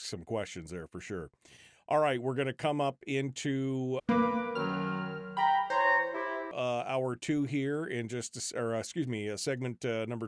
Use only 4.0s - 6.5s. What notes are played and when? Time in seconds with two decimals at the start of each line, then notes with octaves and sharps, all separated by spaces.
4.09 A#3 B4 D6
4.55 F#2 D#3 F#3 F6
5.37 G5 A#5 B5
5.70 E3 C5 C#5 A#5
6.13 E4 G4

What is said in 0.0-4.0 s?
some questions there for sure. All right, we're going to come up into